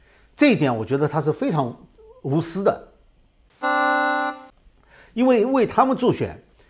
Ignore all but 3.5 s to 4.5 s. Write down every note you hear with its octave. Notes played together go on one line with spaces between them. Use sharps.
C4 D4